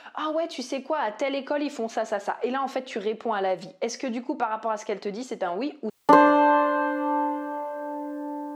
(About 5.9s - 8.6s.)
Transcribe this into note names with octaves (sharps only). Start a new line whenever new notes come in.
D4 C5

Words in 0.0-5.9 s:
Ah ouais, tu sais quoi, à telle école, ils font ça, ça, ça. Et là, en fait, tu réponds à la vie. Est-ce que du coup, par rapport à ce qu'elle te dit, c'est un oui ou